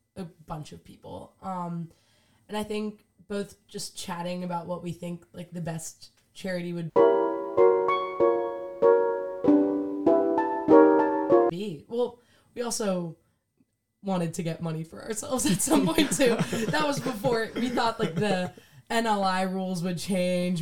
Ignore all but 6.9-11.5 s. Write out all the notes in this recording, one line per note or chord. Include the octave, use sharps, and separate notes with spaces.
E4 G4 A#4 C#5 B5
F#4 A#4 C#5 C6
C#6
F4 A#4 C#5
F#4 A#4 C#5
D4 G4 B4
E4 G4 B4
A5
D#4 G4 A#4 C#5
A5
F4 A#4 C#5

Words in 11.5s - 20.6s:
be. Well, we also wanted to get money for ourselves at some point too. that was before we thought like the NIL rules would change.